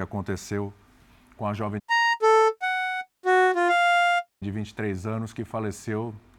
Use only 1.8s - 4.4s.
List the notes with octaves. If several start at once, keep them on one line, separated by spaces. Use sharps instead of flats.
A#5
A4
F#5
F#4
F4
F5